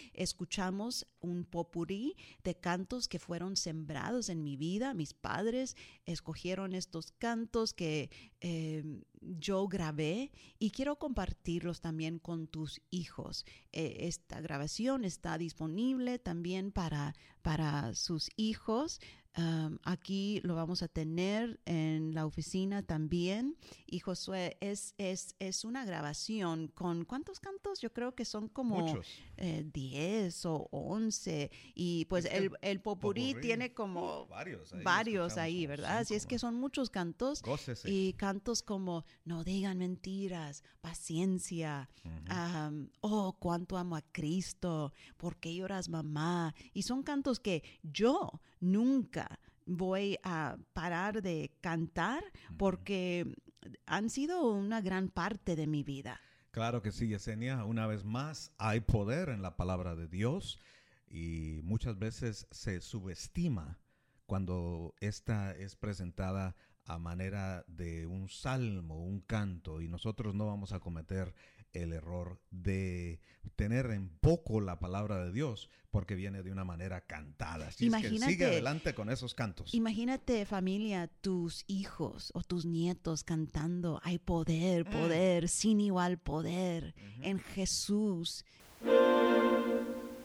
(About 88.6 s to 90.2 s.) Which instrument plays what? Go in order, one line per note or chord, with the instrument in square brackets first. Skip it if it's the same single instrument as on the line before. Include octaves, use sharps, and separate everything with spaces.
[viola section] A#3 B3 D4 F4 A#4 C5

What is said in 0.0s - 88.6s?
Escuchamos un popurrí de cantos que fueron sembrados en mi vida. Mis padres escogieron estos cantos que eh, yo grabé y quiero compartirlos también con tus hijos. Eh, esta grabación está disponible también para, para sus hijos. Aquí lo vamos a tener en la oficina también. Y Josué eh, es, es, es una grabación con ¿cuántos cantos? Yo creo que son como Muchos. eh, 10 o 11 y pues Es el, el popurrí, tiene como uh, varios ahí, varios ahí, ¿verdad? Así es que son muchos cantos Gócese. y cantos como no digan mentiras, paciencia, am, oh, cuánto amo a Cristo, ¿por qué lloras mamá? Y son cantos que yo nunca voy a parar de cantar porque han sido una gran parte de mi vida. Claro que sí, Yesenia. Una vez más, hay poder en la palabra de Dios y muchas veces se subestima cuando esta es presentada a manera de un salmo, un canto, y nosotros no vamos a cometer el error de tener en poco la palabra de Dios porque viene de una manera cantada. Así es que Imagínate- sigue adelante con esos cantos. Imagínate familia, tus hijos o tus nietos cantando, hay poder, poder, sin igual poder en Jesús,